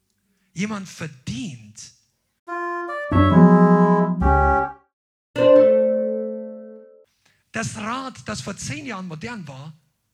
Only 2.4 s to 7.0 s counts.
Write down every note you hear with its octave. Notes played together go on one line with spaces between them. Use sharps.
F4
D5
F#2 D4 C#5 E5
F3 F#3 G#3 B3 E4
C#2 C#4 G4
D4 C5
A3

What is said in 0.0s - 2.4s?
Jemand verdient.